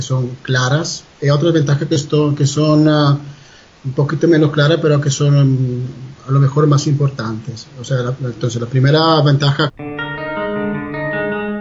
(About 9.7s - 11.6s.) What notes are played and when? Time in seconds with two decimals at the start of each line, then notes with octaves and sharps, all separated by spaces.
9.79 D3
9.99 A#4
10.18 D#4
10.37 G#3
10.56 D3
10.74 D3
10.94 D#4
11.13 G#3
11.32 G#3